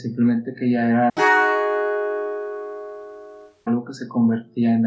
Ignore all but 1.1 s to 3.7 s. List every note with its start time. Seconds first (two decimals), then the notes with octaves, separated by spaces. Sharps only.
1.17 D#4 F#4 G#4